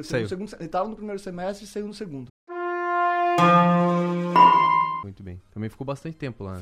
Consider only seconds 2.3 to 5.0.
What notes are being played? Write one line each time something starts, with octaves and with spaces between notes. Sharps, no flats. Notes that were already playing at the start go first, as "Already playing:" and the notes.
F4
F3
B5 C6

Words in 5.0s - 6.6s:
Muito bem. Também ficou bastante tempo lá, né?